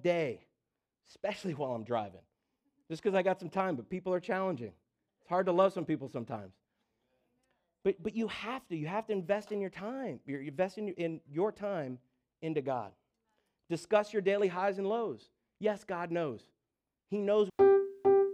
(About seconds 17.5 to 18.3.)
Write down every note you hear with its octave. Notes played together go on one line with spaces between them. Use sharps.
G4
G4